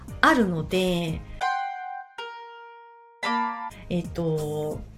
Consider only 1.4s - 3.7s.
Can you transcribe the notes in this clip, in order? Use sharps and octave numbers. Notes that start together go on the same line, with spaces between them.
F#5 G5 C6
A#4
A#3 C4 A5 B5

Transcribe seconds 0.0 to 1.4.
あるので、